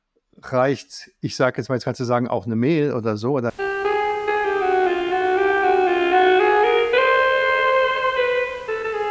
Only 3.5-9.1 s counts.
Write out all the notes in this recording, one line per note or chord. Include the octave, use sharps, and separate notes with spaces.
G4
G#4
G#4
G4
F#4
F4
F#4
G4
F#4
F4
F#4
G#4
A#4
B4
C5
B4
A4
A4
G#4